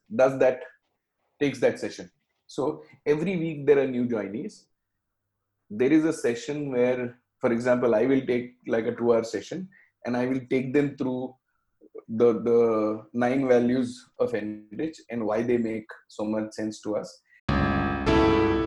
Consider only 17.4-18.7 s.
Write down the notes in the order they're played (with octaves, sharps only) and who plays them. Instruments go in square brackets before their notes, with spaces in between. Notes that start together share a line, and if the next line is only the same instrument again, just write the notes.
[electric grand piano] G1 [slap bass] C#2
[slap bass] C#2 G2 B2 [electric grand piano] E4 A4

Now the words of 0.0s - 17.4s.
does that, takes that session. So every week there are new joinees. There is a session where, for example, I will take like a two-hour session, and I will take them through the the nine values of Enrich and why they make so much sense to us.